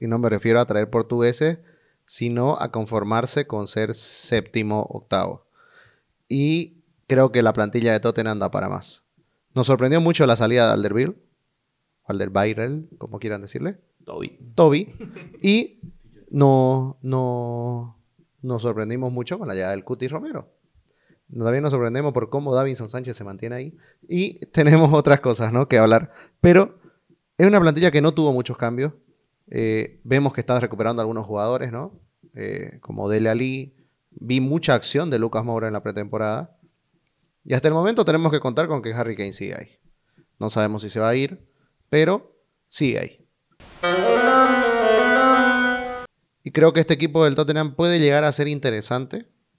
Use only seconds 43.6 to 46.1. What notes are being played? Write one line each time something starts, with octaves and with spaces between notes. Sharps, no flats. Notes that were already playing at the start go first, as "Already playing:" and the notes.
F3
F#3
A#3
B3
C4
B3
A#3
A3
B3
C4
B3